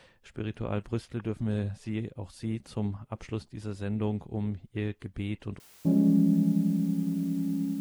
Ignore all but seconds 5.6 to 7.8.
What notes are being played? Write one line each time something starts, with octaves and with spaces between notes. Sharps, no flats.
E3 F3 G3 G#3 C#4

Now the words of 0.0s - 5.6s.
Spiritual Brüstel dürfen wir Sie, auch Sie zum Abschluss dieser Sendung um Ihr Gebet und